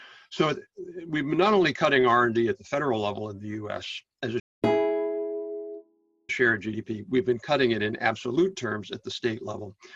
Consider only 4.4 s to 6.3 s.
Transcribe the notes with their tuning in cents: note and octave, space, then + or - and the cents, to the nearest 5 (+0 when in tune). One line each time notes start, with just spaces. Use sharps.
E4 -5 G#4 +0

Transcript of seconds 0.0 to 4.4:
So we've been not only cutting r&d at the federal level in the us as a